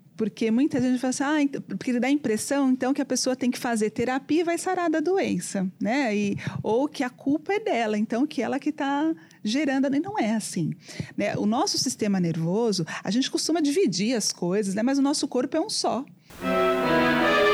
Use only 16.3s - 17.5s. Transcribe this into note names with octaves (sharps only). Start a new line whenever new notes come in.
F#3 C4 E5
D#3 B3 E4
G#4 D5 D#5